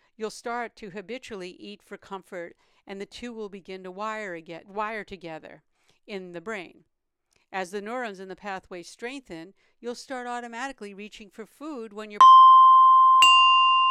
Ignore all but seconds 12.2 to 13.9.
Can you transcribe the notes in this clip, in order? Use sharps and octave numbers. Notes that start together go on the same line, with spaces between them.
C6
F7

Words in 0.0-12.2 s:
you'll start to habitually eat for comfort and the two will begin to wire again, wire together in the brain. As the neurons in the pathway strengthen, you'll start automatically reaching for food when you're